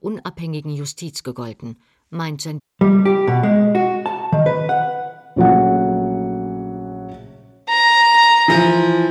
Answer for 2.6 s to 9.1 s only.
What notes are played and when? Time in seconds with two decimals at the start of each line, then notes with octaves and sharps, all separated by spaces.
2.81 G3
3.05 G4
3.27 B2
3.43 G#3
3.75 F#4
4.06 A5
4.32 D#3
4.46 B4
4.69 F#5
5.36 A#1 C#3 F#3 A3 F#5
7.69 A#5
8.48 E3 F3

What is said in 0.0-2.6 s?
unabhängigen Justiz gegolten, meint sein